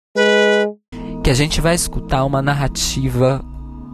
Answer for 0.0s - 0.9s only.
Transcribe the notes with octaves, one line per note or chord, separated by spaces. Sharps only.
G#3 B4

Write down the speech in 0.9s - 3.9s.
que a gente vai escutar uma narrativa